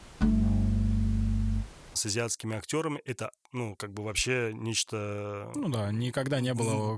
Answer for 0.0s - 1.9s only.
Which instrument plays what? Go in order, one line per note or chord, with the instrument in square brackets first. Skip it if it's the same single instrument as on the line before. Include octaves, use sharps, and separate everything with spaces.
[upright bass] G1 A3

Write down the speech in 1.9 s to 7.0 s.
с азиатскими актерами это, ну, как бы вообще нечто... Ну да, никогда не было,